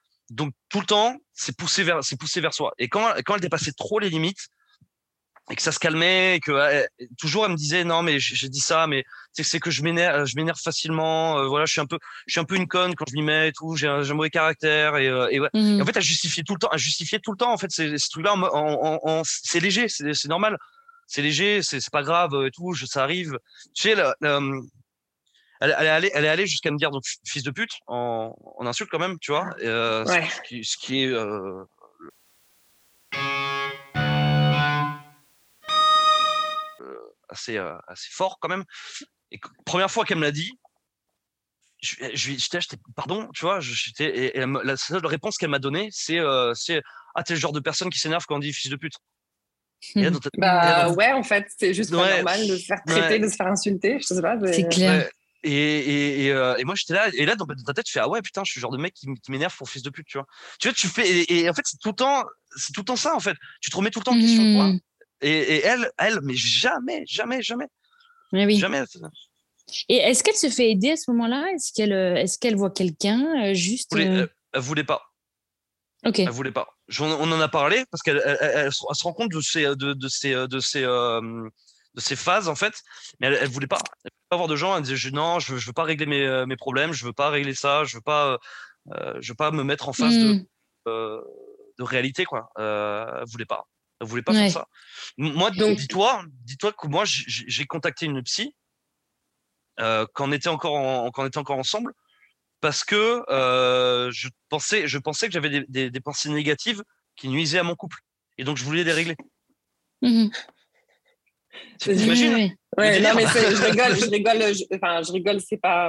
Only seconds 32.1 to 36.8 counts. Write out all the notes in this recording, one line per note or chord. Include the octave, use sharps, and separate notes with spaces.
G#4 C#5
D2 F#5
D3
D#5 D#6